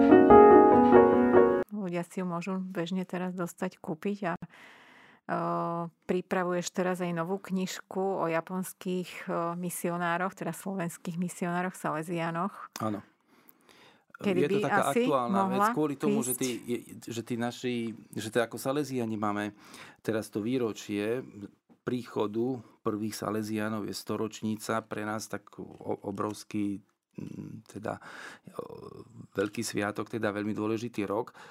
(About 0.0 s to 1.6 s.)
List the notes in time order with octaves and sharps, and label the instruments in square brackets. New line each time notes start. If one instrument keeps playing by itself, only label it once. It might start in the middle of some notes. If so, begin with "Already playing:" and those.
Already playing: [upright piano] A#3 [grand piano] C#4
[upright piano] D#4 F#4
[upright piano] A#3 [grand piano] G#4
[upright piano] D#4 F#4
B3
F#4 A#4 C#5
B3
F#4 A#4 C#5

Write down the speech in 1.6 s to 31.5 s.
Ľudia si ju môžu bežne teraz dostať, kúpiť a o, pripravuješ teraz aj novú knižku o japonských misionároch, teda slovenských misionároch, Salesianoch. Áno. Kedy je to taká aktuálna vec kvôli tomu, že tí, že tí naši, že teda ako Salesiani máme teraz to výročie príchodu prvých Salesianov je storočnica, pre nás tak obrovský teda veľký sviatok, teda veľmi dôležitý rok,